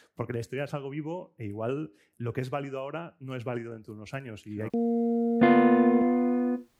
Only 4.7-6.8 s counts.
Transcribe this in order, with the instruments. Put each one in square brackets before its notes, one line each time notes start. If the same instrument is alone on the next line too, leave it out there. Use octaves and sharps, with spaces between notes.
[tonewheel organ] A#3
[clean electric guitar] B3 F4